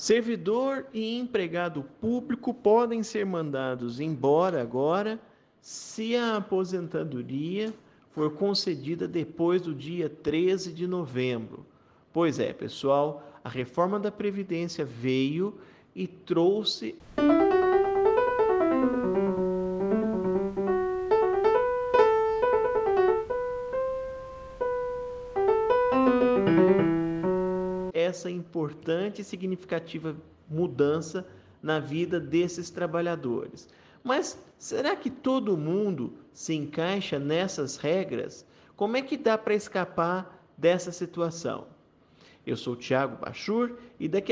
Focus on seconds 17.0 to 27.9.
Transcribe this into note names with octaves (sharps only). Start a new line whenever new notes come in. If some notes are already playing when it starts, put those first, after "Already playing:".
D4
E4
G4
F#4
F#4
G4
G4
G4
A4
B4
B4
A4
F#4
E4
C4
B3
B3
F#3
G3
F#3
F#3
G3
A3
A3
F#3
F#3
G3
G3
F#4
A4
F#4
G4
A4
B4
B4
A4
B4
A4
B4
A4
G4
F#4
A4
B4
C5
B4
G4
A4
B4
C4
B3
B3
G3
E3
F#3
G3
E3
F#3